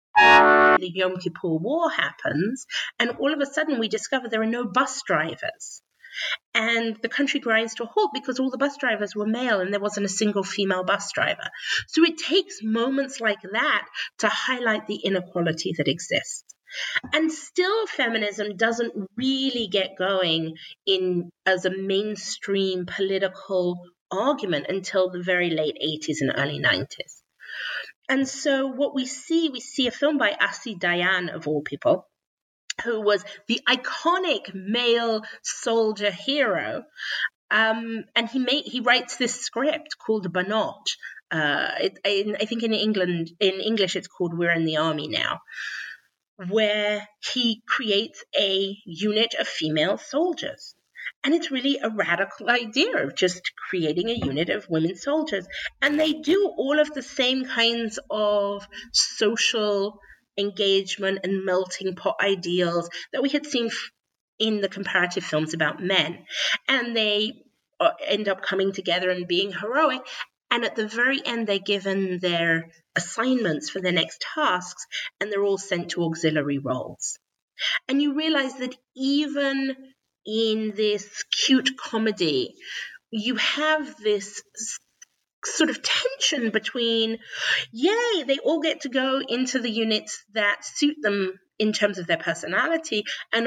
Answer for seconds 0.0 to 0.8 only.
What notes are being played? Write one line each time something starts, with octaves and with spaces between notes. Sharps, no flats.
A3 D4 F#4 G#5 A#5